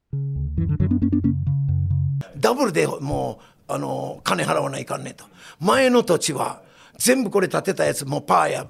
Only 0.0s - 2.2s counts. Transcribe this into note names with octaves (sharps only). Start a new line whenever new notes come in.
C#3
D2
F#2 E3
D3
F#2 D3 F#3
B3 D4
F#2 A#3 C#4
B3 D4
C#3 A#3 C#4
C#3
F#2
C#3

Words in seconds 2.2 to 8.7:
ダブルでもう、あの、金払わないかんねんと。前の土地は、全部これ建てたやつもパーや。